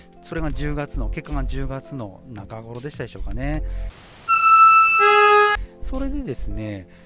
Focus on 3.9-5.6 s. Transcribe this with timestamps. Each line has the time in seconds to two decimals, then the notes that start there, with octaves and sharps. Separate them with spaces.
4.30 E6
5.02 G#4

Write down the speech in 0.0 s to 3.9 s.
それが10月の結果が10月の中頃でしたでしょうかね。